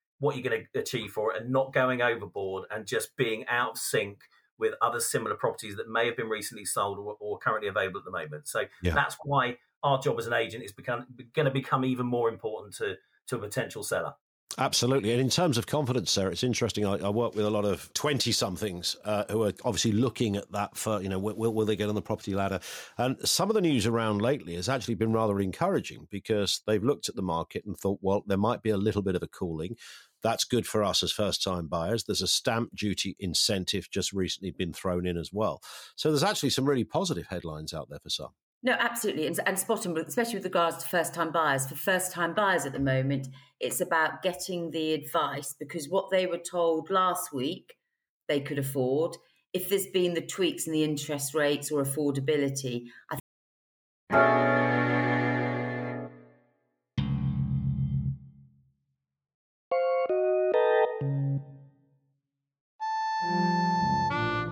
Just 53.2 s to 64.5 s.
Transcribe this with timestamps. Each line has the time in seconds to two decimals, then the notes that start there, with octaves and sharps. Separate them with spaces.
54.12 B2 A3 C#4 D4 G#4
56.98 F1 C#2
59.72 C5 F5 C#6
60.09 F#4 D#5
60.54 A4 B4 D#5 G5 A5 A#5
61.01 C#3
62.82 A5
63.24 F3 G3
63.76 F#1 C#2
64.11 A1 A#2 F3 D4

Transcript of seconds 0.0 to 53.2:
what you're going to achieve for it and not going overboard and just being out of sync with other similar properties that may have been recently sold or, or currently available at the moment. So yeah. that's why our job as an agent is become, going to become even more important to, to a potential seller. Absolutely. And in terms of confidence, Sarah, it's interesting. I, I work with a lot of 20 somethings uh, who are obviously looking at that for, you know, will, will, they get on the property ladder? And some of the news around lately has actually been rather encouraging because they've looked at the market and thought, well, there might be a little bit of a cooling. That's good for us as first time buyers. There's a stamp duty incentive just recently been thrown in as well. So there's actually some really positive headlines out there for some. No, absolutely. And, and spot on, especially with regards to first time buyers. For first time buyers at the moment, it's about getting the advice because what they were told last week they could afford. If there's been the tweaks in the interest rates or affordability, I yeah.